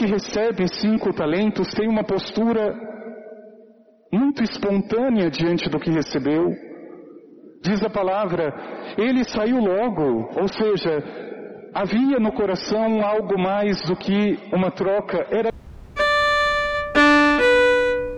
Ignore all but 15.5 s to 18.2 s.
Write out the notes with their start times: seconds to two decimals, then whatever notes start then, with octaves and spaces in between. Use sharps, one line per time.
15.97 D5
16.95 D4
17.40 B4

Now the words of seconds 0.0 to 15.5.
recebe cinco talentos tem uma postura muito espontânea diante do que recebeu. Diz a palavra, ele saiu logo, ou seja, havia no coração algo mais do que uma troca, era